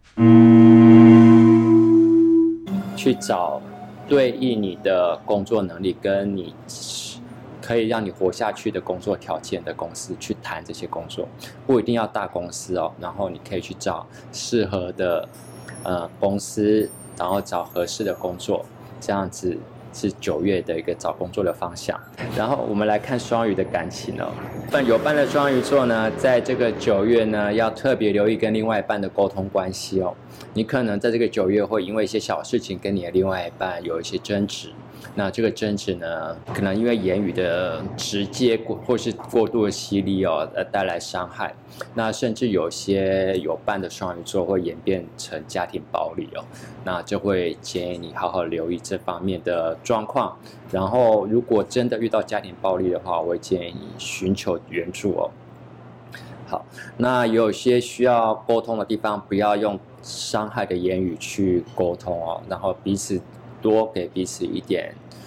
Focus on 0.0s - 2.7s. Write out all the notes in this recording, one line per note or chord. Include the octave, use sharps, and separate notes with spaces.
A#2 E4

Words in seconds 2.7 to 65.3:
去找。对应你的工作能力跟你可以让你活下去的工作条件的公司去谈这些工作，不一定要大公司哦。然后你可以去找适合的呃公司，然后找合适的工作，这样子是九月的一个找工作的方向。然后我们来看双鱼的感情哦，伴有伴的双鱼座呢，在这个九月呢，要特别留意跟另外一半的沟通关系哦。你可能在这个九月会因为一些小事情跟你的另外一半有一些争执，那这个争执呢，可能因为言语的直接过或是过度的犀利哦，而带来伤害。那甚至有些有伴的双鱼座会演变成家庭暴力哦，那就会建议你好好留意这方面的状况。然后，如果真的遇到家庭暴力的话，我会建议你寻求援助哦。好，那有些需要沟通的地方，不要用伤害的言语去沟通哦，然后彼此多给彼此一点，